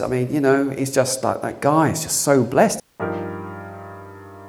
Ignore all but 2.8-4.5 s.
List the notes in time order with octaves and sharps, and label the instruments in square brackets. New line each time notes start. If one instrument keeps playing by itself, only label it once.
[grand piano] G2 F3 D#4 G4 A#4